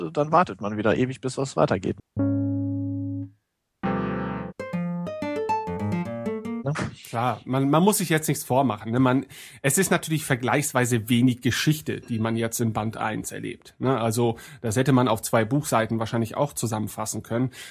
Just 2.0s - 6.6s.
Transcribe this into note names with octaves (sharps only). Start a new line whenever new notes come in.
G#2 C#4
D#2 C3 F3 G3 A4 B4
C5
F3
D#5
D4
A4
A5
F2
G#2
F3
A#2
A3
A#3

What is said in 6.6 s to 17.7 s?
Ne? klar, man, man muss sich jetzt nichts vormachen. Ne? Man, es ist natürlich vergleichsweise wenig Geschichte, die man jetzt in Band 1 erlebt. Ne? Also das hätte man auf zwei Buchseiten wahrscheinlich auch zusammenfassen können.